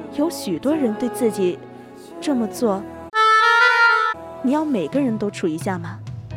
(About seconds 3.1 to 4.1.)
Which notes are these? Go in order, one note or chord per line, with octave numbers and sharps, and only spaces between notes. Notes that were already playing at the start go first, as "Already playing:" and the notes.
A4
A#4
B4
A#4
A4